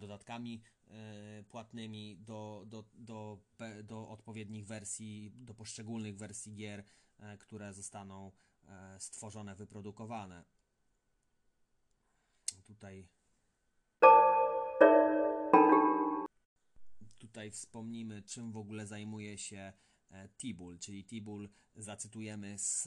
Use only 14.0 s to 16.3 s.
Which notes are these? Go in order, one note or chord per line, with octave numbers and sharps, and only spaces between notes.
A#4 C5 D5 A5 D6
D#4 G#4 A#4 C#5 D5 E5
D4 D#4 A4 A#4 G5 B5
D4 D#4 G4